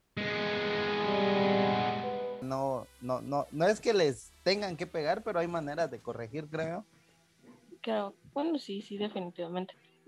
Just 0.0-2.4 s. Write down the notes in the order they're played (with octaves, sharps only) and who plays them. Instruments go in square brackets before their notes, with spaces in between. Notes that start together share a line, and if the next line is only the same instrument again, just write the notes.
[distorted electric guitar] G#3 B3
[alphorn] G3
B4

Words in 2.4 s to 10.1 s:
no, no, no, no es que les tengan que pegar, pero hay maneras de corregir, creo. Claro, bueno, sí, sí, definitivamente.